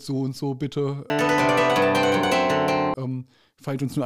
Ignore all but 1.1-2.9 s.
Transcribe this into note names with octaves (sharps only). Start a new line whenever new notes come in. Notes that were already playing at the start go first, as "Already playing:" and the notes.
Already playing: D3 E5
B3 A4
B4
C3 C5
D5
B3 E5
F#5
G2
A5
C4 G5
F#5
F#2 G5
F#5
C4 E5
D3
C4